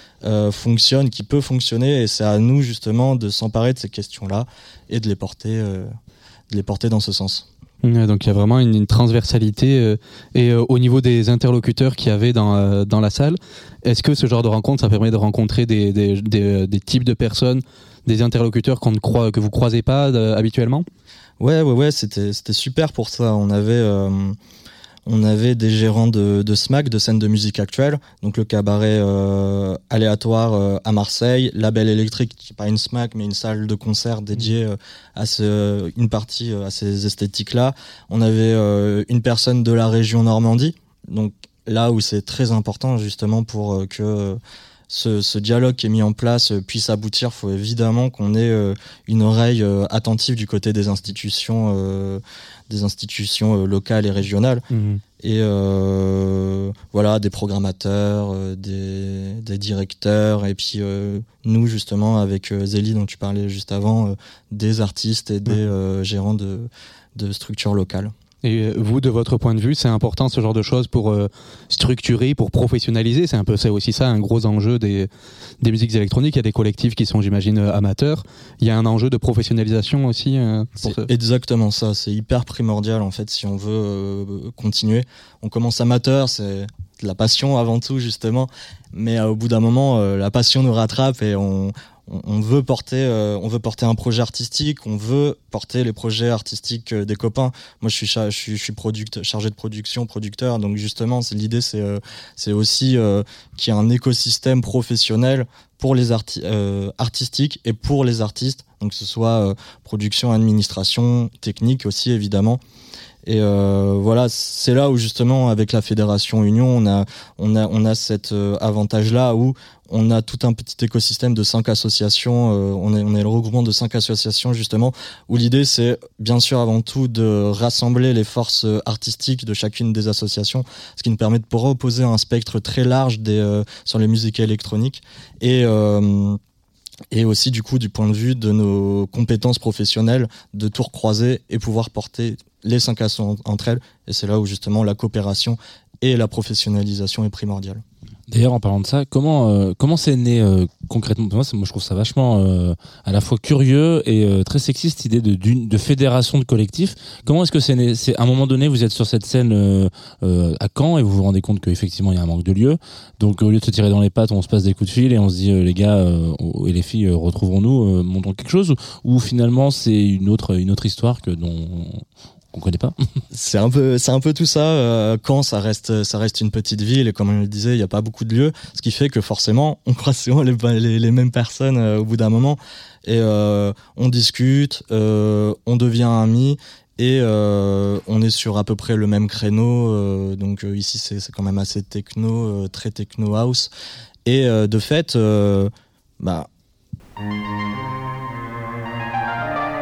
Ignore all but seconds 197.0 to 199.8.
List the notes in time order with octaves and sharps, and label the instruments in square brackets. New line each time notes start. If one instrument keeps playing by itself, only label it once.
[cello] G#2 [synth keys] A#5
[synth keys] C6
[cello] G#2 [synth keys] A#5
[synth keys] C6
[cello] C3
A#2
[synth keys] A#5
G#5
G5
F5
[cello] D3 [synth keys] D#5
[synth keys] D5